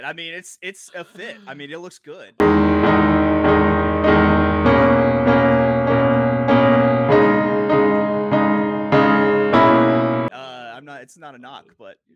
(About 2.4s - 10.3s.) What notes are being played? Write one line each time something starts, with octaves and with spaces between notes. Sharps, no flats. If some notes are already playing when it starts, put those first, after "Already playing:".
Already playing: E2 D#3 G#3 D#4
E2 D#3 G#3 D#4
E2 D#3 G#3 D#4
E2 D#3 G#3 D#4
B2 A#3 C#4
B2 A#3 C#4
B2 A#3 C#4
B2 A#3 C#4
C#3 G#3 D#4
C#3 G#3 D#4
C#3 G#3 D#4
C#3 G#3 D#4
B2 A#3 C#4 E4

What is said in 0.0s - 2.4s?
I mean, it's it's a fit. I mean, it looks good.